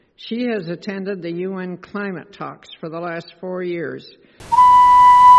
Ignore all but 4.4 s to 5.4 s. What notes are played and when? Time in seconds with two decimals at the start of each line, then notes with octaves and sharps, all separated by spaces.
4.52 A#5
4.56 B5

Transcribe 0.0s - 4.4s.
She has attended the UN climate talks for the last four years